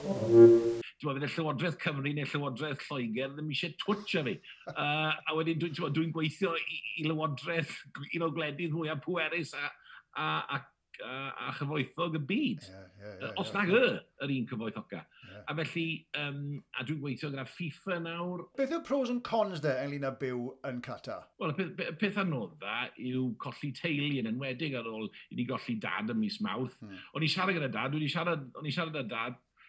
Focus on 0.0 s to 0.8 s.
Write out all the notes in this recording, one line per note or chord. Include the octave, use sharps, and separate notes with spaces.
D3
G3
C3
A2
A#2